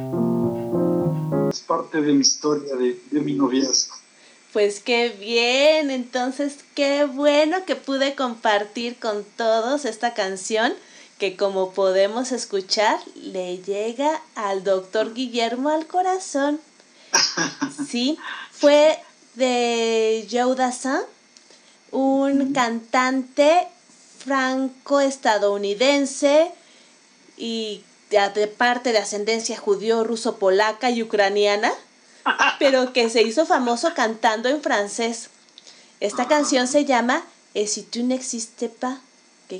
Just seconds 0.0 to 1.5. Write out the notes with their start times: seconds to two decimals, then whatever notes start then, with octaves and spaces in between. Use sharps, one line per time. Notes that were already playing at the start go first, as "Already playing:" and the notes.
Already playing: C3
0.13 F3 A#3
0.43 A#2
0.72 F3 C4 D#4
1.02 D#3
1.32 G#3 C#4 F4 G#4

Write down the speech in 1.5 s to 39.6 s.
es parte de mi historia, de, de mi noviazgo. Pues qué bien, entonces qué bueno que pude compartir con todos esta canción que como podemos escuchar le llega al doctor Guillermo al corazón. Sí, fue de Joe Dassin, un cantante franco-estadounidense y de, de parte de ascendencia judío, ruso, polaca y ucraniana, pero que se hizo famoso cantando en francés. Esta canción se llama Et si tu n'existais pas, que